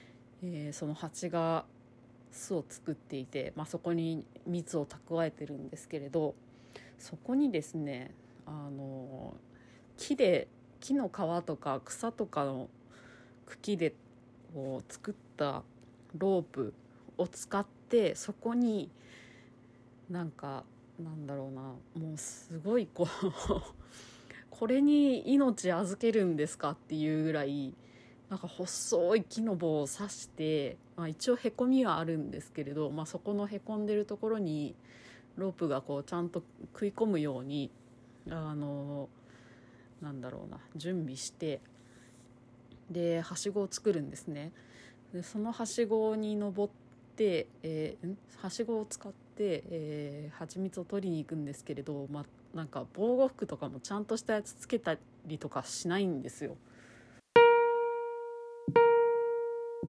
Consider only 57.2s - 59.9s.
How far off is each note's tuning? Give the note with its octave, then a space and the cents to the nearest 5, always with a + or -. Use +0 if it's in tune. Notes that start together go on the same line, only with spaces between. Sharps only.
A#4 +20
A#4 +10